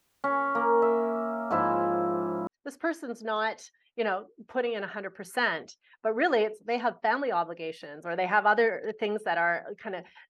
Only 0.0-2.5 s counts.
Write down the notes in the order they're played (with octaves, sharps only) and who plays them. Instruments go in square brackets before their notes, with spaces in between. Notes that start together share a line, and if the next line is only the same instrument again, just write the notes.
[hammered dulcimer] C#4
A#3
E5
G#2 F3 E4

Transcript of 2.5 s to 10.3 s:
this person's not you know putting in 100% but really it's they have family obligations or they have other uh, things that are kind of